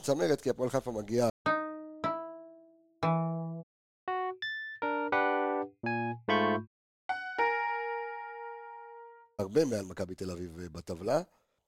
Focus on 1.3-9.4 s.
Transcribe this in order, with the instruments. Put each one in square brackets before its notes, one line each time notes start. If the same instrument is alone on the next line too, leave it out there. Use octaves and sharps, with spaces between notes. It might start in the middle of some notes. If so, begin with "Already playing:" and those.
[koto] D#4
E4
E3
[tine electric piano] F#4
A6
D4 A#4
D4 G4 B4 F#5
A#2 G#5
G#2 A3 F4 B5 C#6 G6
[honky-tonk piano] F#5
[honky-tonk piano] A#4 [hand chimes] G#5 A#6 D7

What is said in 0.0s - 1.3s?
צמרת, כי הפועל חיפה מגיעה